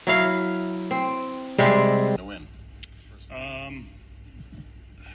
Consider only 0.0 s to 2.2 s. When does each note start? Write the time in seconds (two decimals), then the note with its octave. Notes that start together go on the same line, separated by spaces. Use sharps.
0.07 F#3 E4 F5
0.91 C4
1.58 C3 G3 G#3 C4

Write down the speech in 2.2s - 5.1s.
to win? Um,